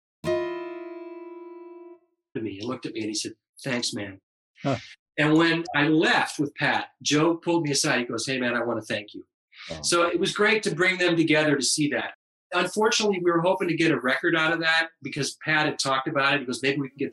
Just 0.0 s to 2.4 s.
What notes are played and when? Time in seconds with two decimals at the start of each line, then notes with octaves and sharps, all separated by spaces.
0.24 E4 F4 D#5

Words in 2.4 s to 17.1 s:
to me and looked at me and he said, "Thanks, man." Huh. And when I left with Pat, Joe pulled me aside. He goes, "Hey, man, I want to thank you." Wow. So it was great to bring them together to see that. Unfortunately, we were hoping to get a record out of that because Pat had talked about it. He goes, maybe we can get